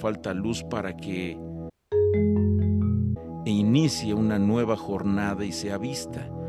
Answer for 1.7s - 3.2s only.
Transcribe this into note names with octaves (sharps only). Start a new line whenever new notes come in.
F#2 G#4
E3 G#3
F#2
E3 G#3
B2